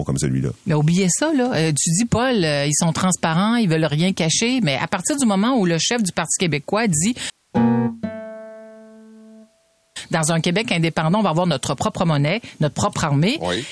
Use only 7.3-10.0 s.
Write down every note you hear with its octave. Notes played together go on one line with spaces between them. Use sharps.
B2 A#3 B4 G#5
A3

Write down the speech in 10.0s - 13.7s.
dans un Québec indépendant, on va avoir notre propre monnaie, notre propre armée, Oui.